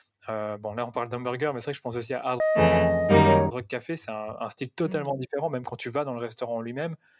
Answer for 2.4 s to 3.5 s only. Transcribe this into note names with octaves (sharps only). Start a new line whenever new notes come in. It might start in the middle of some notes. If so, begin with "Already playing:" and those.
Already playing: D#5
F2 C#3 E3 A3
F#2 D#3 G3 A#3 D#4
C#5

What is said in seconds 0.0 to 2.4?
Euh, bon, là, on parle d'hamburger, mais c'est vrai que je pense aussi à Hard